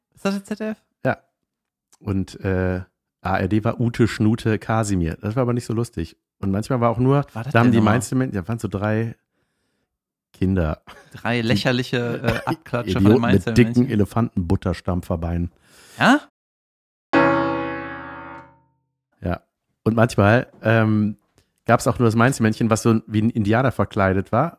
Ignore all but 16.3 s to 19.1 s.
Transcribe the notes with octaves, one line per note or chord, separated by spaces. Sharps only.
E2 C3 E3 C#4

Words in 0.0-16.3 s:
Ist das das ZDF? Und äh, ARD war Ute Schnute Kasimir. Das war aber nicht so lustig. Und manchmal war auch nur, war da haben die? Mainzelmännchen, da waren so drei Kinder, Drei lächerliche äh, Abklatscher von Idioten mit dicken. Elefantenbutterstampferbeinen. Ja?